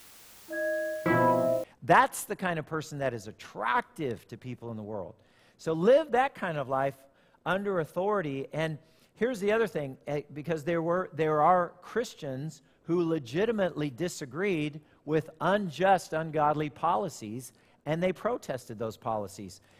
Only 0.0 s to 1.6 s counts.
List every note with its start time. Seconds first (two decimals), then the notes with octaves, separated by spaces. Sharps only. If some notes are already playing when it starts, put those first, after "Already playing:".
0.48 E4 D#5 G#6
1.06 B2 F3 C4 E4 D#5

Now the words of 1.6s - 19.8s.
That's the kind of person that is attractive to people in the world. So live that kind of life under authority. And here's the other thing eh, because there, were, there are Christians who legitimately disagreed with unjust, ungodly policies, and they protested those policies.